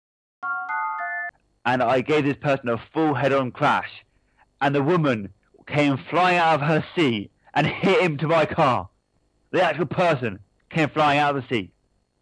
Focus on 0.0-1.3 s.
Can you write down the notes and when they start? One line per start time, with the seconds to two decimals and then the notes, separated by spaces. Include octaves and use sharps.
0.43 F#5 C#6 F6
0.69 A5 D#6 F#6 C7
0.98 F5 A6